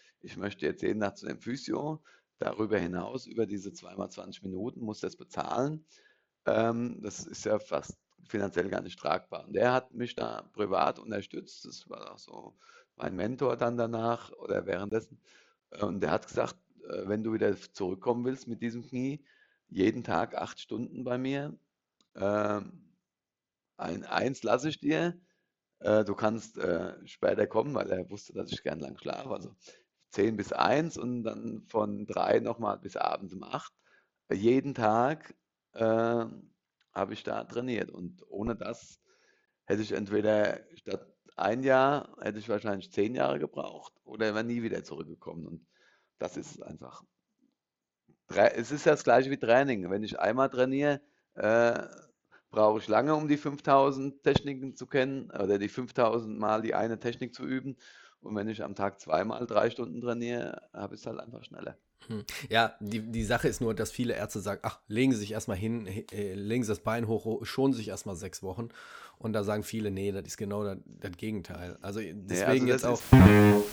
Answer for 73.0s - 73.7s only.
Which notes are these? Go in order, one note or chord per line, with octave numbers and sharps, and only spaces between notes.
C3
F#2
G#2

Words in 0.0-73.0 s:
ich möchte jetzt jeden Tag zu dem Physio, darüber hinaus, über diese zweimal 20 Minuten, muss das bezahlen. Ähm, das ist ja fast finanziell gar nicht tragbar. Und der hat mich da privat unterstützt. Das war auch so mein Mentor dann danach oder währenddessen. Und der hat gesagt, äh, wenn du wieder zurückkommen willst mit diesem Knie, jeden Tag acht Stunden bei mir. Ähm, ein, eins lasse ich dir. Äh, du kannst äh, später kommen, weil er wusste, dass ich gern lang schlafe. Also 10 bis 1 und dann von 3 nochmal bis abends um 8. Jeden Tag äh, habe ich da trainiert. Und ohne das hätte ich entweder statt ein Jahr, hätte ich wahrscheinlich zehn Jahre gebraucht oder wäre nie wieder zurückgekommen. Und das ist einfach. Es ist ja das gleiche wie Training. Wenn ich einmal trainiere, äh, brauche ich lange, um die 5000 Techniken zu kennen oder die 5000 Mal die eine Technik zu üben. Und wenn ich am Tag zweimal drei Stunden trainiere, habe ich es halt einfach schneller. Hm. Ja, die, die Sache ist nur, dass viele Ärzte sagen, ach, legen Sie sich erstmal hin, äh, legen Sie das Bein hoch, schonen sich erstmal sechs Wochen. Und da sagen viele, nee, das ist genau das, das Gegenteil. Also deswegen ja, also jetzt auch.